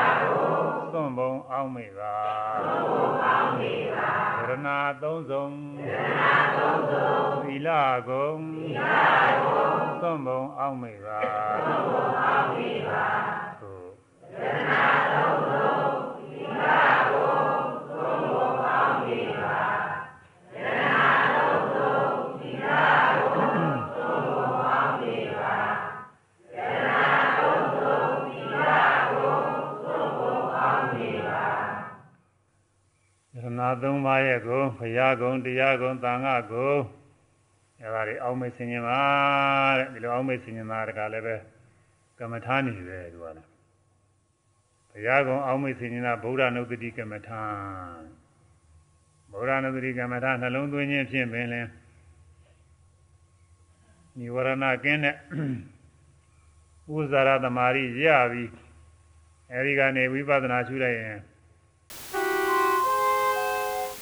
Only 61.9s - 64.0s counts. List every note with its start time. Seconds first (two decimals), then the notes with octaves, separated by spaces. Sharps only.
62.14 E4 F#4 G4
62.48 C6
62.85 G#4 C5
63.36 F#5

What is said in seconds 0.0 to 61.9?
သွန်ဘုံအောင်းမေပါယရနာသုံးစုံသီလဂုံသွန်ဘုံအောင်းမေပါသို့ယရနာသုံးပါးရဲ့ကိုဘုရားကုံတရားကုံသံဃာကုံအဲဒါတွေအောက်မေ့ဆင်ခြင်ပါတဲ့ဒီလိုအောက်မေ့ဆင်ခြင်တာတကလည်းပဲကမ္မထာနေတယ်သူကလည်းဘုရားကုံအောက်မေ့ဆင်ခြင်တာဗုဒ္ဓနုပတိကမ္မထာဗုဒ္ဓနုပတိကမ္မထာနှလုံးသွင်းခြင်းဖြင့်ပင်လင်နိဝရဏကင်းတဲ့ဥဇာရသမารိရပြီအဲဒီကနေဝိပဿနာရှုလိုက်ရင်